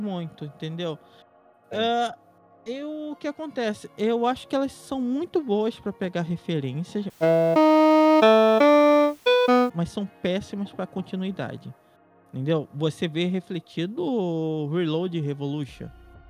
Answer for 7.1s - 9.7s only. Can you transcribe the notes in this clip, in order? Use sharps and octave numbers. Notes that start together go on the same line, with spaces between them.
E3
D#4
A3
D4
B4
B3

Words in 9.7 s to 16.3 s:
mas são péssimas pra continuidade. Entendeu? Você vê refletido o Reload Revolution,